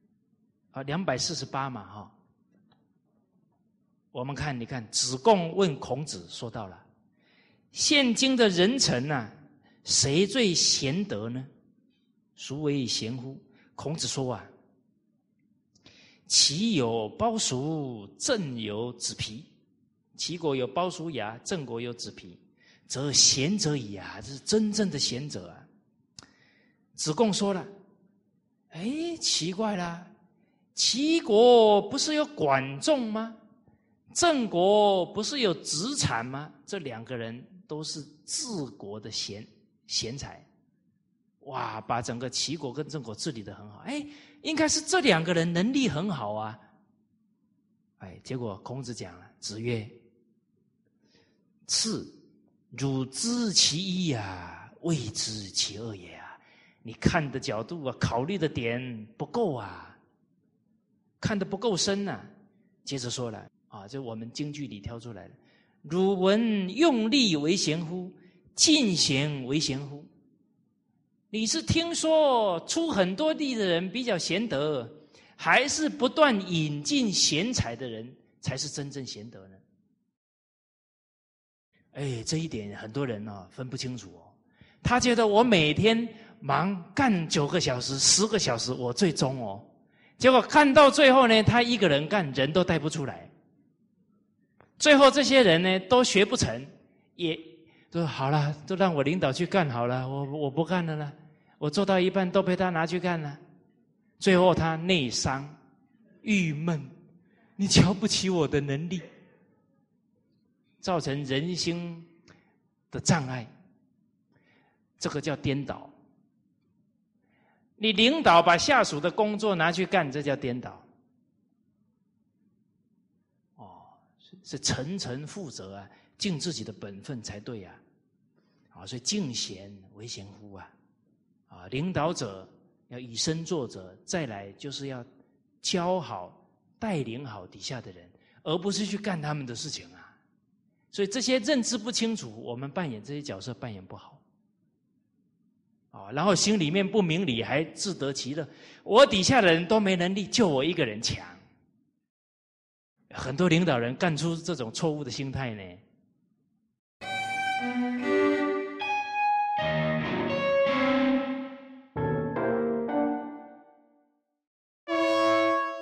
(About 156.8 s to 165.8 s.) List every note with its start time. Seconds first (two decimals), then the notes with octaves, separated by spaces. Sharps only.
157.03 G5
157.62 B3
158.00 D4 G4
158.81 G#5
159.58 D#2 D#4
160.00 D#2 F#3
160.30 C#5
160.66 C4 C#4
161.96 D#2 B2 C#4 A4 G#6
162.36 A#3 E4 G4 A#4 C5
162.88 A#3 D4 F#5 G5
164.89 E4 C#5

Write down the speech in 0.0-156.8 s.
啊，两百四十八嘛，哈。我们看，你看，子贡问孔子，说到了，现今的人臣呐，谁最贤德呢？孰为贤乎？孔子说啊，齐有鲍叔，郑有子皮。齐国有鲍叔牙，郑国有子皮，则贤者矣啊！这是真正的贤者啊。子贡说了：“哎，奇怪了，齐国不是有管仲吗？郑国不是有子产吗？这两个人都是治国的贤贤才，哇，把整个齐国跟郑国治理的很好。哎，应该是这两个人能力很好啊。哎，结果孔子讲了，子曰：‘次汝知其一呀，未知其二也。’”你看的角度啊，考虑的点不够啊，看的不够深呐。接着说了啊，就我们京剧里挑出来的：“汝闻用力为贤乎？进贤为贤乎？”你是听说出很多力的人比较贤德，还是不断引进贤才的人才是真正贤德呢？哎，这一点很多人呢分不清楚哦。他觉得我每天。忙干九个小时、十个小时，我最终哦，结果干到最后呢，他一个人干，人都带不出来。最后这些人呢，都学不成，也都好了，都让我领导去干好了，我我不干了呢，我做到一半都被他拿去干了。最后他内伤、郁闷，你瞧不起我的能力，造成人心的障碍，这个叫颠倒。你领导把下属的工作拿去干，这叫颠倒。哦，是是层层负责啊，尽自己的本分才对呀。啊，所以敬贤为贤乎啊，啊，领导者要以身作则，再来就是要教好、带领好底下的人，而不是去干他们的事情啊。所以这些认知不清楚，我们扮演这些角色扮演不好。啊，然后心里面不明理，还自得其乐。我底下的人都没能力，就我一个人强。很多领导人干出这种错误的心态呢。